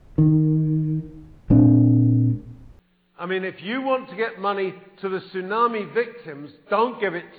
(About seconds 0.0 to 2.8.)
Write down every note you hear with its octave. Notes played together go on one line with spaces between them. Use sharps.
D#3
A#2 G#3 C4 D4